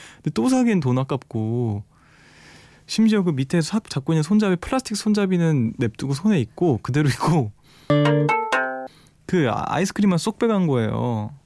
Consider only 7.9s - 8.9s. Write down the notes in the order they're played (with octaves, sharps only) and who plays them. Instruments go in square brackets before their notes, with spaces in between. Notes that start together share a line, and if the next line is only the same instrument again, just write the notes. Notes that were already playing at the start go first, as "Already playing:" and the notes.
Already playing: [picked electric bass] D3 [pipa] D5
[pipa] A#3
A4
C3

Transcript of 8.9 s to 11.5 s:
그 아, 아이스크림만 쏙 빼간 거예요.